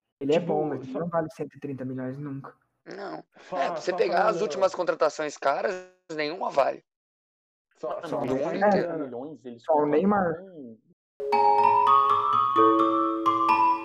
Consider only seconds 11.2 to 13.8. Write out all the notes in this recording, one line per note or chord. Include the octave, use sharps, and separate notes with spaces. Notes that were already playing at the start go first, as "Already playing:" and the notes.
Already playing: G#4 C#5
G#5 A#5
A#5
A5 B5
C#6 D#6
D6 E6
C#6 D#6
E4 A4 C#5 C#6 D#6
D6 E6
C6 D6
A5 B5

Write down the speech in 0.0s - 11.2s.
ele é tipo, bom, mas ele só- não vale 130 milhões nunca. Não. só, É, pra você pegar as últimas contratações caras, nenhuma vale. Só, só não. 30 milhões, eles Só o Neymar. um,